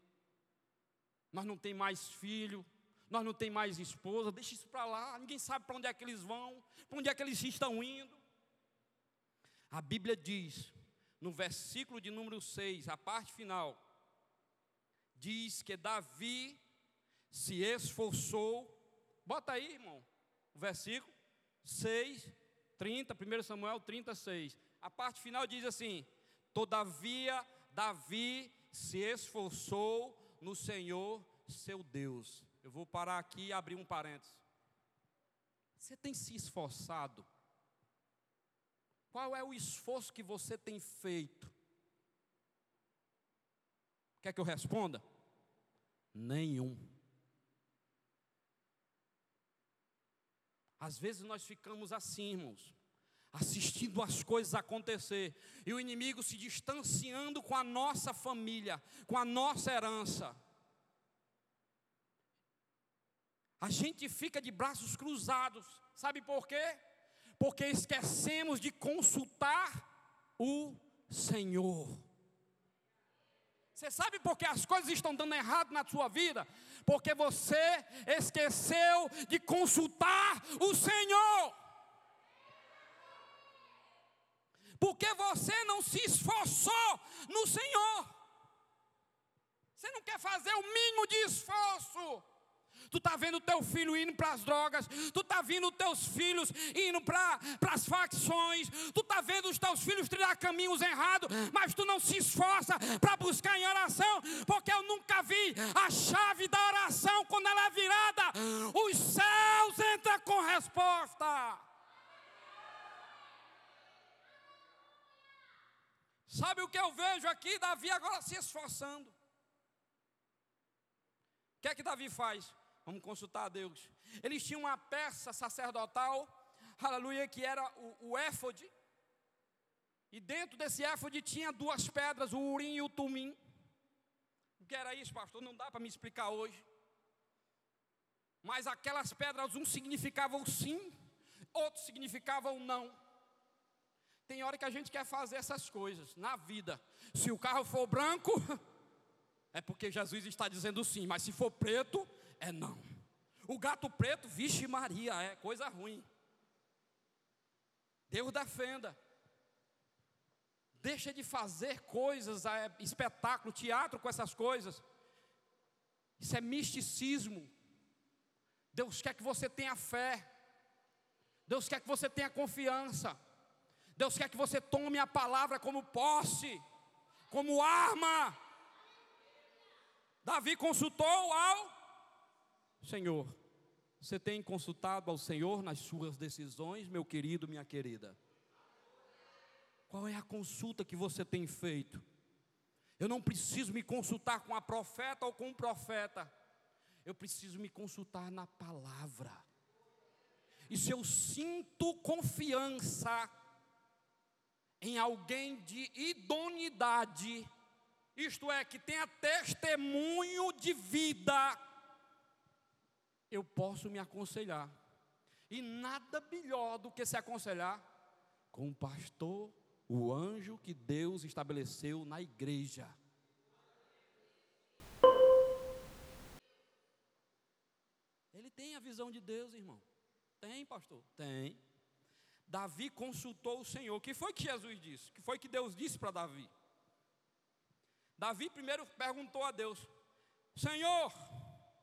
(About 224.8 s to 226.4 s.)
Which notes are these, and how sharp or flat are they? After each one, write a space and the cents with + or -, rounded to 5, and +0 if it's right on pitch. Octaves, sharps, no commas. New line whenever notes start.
C5 -15